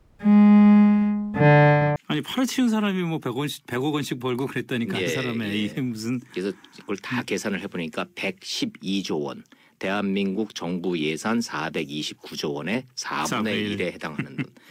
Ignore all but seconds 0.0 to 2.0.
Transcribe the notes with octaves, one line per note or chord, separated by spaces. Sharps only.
G#3
D3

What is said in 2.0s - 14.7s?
아니 팔아치운 사람이 뭐 100원씩 100억 원씩 벌고 그랬다니까 예, 그 사람의 예. 무슨 그래서 그걸 다 계산을 해보니까 112조 원. 대한민국 정부 예산 429조 원의 4분의 4분의 1. 1에 해당하는 돈.